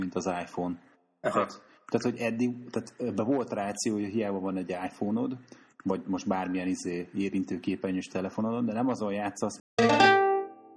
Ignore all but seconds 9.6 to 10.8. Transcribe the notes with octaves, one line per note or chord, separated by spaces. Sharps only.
A#3
D4
G4